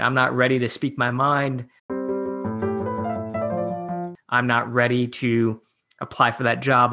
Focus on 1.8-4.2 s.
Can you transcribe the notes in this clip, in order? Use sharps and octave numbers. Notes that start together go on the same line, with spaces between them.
G3 C4
G3
G3
A2
A2 G4
A2
B4
A2
F5
E5
A2
A2 E5
D5
F3 C5
D5
F3
F3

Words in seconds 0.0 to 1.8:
I'm not ready to speak my mind.